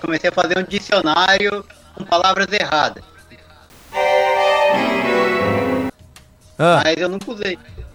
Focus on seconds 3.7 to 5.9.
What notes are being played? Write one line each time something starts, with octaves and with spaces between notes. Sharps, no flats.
G4 C5 D5 F#5 G5 A#5
D5 D#5 A5
C3 G3 A#3 C#4 E4 G#4
F#4 B4 E5
F2 G#2 C#3 C4